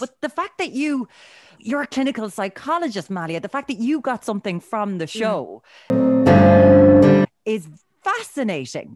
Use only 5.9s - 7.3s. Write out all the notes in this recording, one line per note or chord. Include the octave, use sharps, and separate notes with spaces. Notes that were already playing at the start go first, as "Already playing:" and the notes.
Already playing: A#2 F#3 A3 C4 D#5
G2 D3 F3 A3 C#4
D3 G3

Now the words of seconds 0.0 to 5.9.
But the fact that you, you're a clinical psychologist, Malia, the fact that you got something from Mm. the show